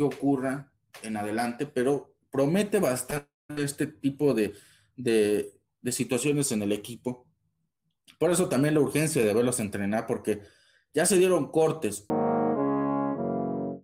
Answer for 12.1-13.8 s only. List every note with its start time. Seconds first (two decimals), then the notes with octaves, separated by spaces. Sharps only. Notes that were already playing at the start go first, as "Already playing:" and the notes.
Already playing: G#2 D#3 F#3 A#3
12.55 C#2 C#3 G#3 C#4
13.14 F#2 C#3 E3 A#3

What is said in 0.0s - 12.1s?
ocurra en adelante, pero promete bastante este tipo de, de, situaciones en el equipo. Por eso también la urgencia de verlos entrenar, porque ya se dieron cortes,